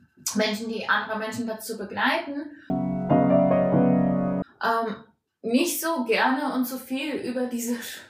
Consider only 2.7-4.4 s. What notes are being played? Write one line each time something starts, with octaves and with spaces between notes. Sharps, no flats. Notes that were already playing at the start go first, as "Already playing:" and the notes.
Already playing: C#3 F#3 B3 E5 F#5
C#3 F#3 B3 D#5 F5
D#5
D5 E5
C#5 D#5
C#3 F#3 B3